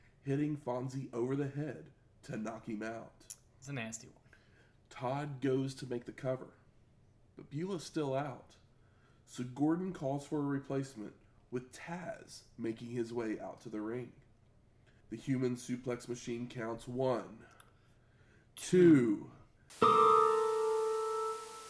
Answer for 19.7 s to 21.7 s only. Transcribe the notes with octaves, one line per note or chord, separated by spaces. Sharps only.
A4 A#4 C6 D6 D#6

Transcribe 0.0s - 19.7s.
hitting Fonzie over the head to knock him out. It's a nasty one. Todd goes to make the cover, but Beulah's still out. So Gordon calls for a replacement, with Taz making his way out to the ring. The human suplex machine counts one, two,